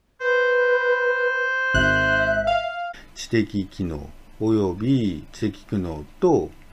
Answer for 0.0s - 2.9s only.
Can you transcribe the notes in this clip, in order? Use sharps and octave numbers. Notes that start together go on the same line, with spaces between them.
B4 C5
G#1 E5 F#6
F5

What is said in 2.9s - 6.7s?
知的機能、及び知的機能と